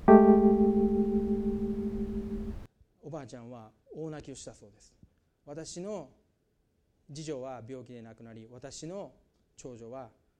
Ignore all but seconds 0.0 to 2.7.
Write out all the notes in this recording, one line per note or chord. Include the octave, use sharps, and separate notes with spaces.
G#3 A3 G4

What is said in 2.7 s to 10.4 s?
おばあちゃんは大泣きをしたそうです。私の次女は病気で亡くなり私の長女は